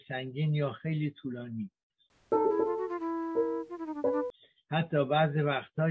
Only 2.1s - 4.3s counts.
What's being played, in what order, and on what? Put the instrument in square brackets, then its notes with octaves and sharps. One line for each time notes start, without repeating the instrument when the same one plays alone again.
[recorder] D#4 [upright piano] A4
[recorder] E4 [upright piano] G#4
[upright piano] A4
[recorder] F4
F#4
F4
E4
[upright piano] A#4
[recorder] F4
E4
D#4
D4
[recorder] C#4 [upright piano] B4
[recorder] D4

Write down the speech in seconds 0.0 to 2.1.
سنگین یا خیلی طولانی.